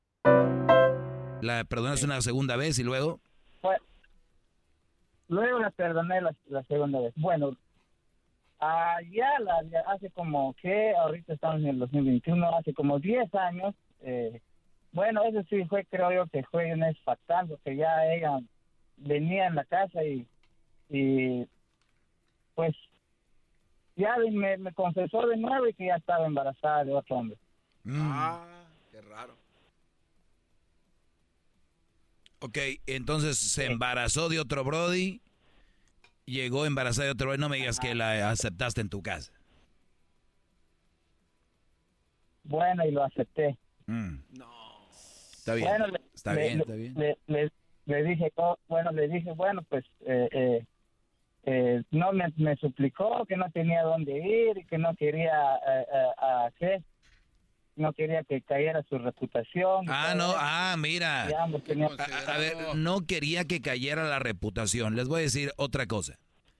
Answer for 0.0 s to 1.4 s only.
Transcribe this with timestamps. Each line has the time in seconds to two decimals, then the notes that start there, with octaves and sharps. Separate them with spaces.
0.25 C2 C3 F#3 C4 E4 B4 D5
0.69 C5 E5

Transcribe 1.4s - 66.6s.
¿La perdonaste una segunda vez y luego? Luego la perdoné la, la segunda vez. Bueno, ya, la, hace como que, ahorita estamos en el 2021, hace como 10 años, eh, bueno, eso sí fue, creo yo que fue un fatal, porque ya ella venía en la casa y, y pues ya me, me confesó de nuevo y que ya estaba embarazada de otro hombre. Ah, qué raro. Ok, entonces se embarazó de otro Brody, llegó embarazada de otro Brody, no me digas que la aceptaste en tu casa. Bueno, y lo acepté. Está bien, Bueno, le- está le- bien, le- está bien. Le, le- le dije, oh, bueno, le dije, bueno, pues eh, eh, eh, no me, me suplicó que no tenía dónde ir y que no quería, eh, eh, a qué, no quería que cayera su reputación. Ah, no, ah, mira. Teníamos- A, a ver, no quería que cayera la reputación. Les voy a decir otra cosa.